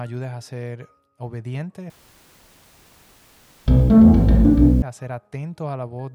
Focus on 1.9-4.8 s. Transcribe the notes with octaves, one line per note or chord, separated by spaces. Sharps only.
B1
A3
E2
G#1
A1
D4
B1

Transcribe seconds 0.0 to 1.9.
ayudes a ser obedientes,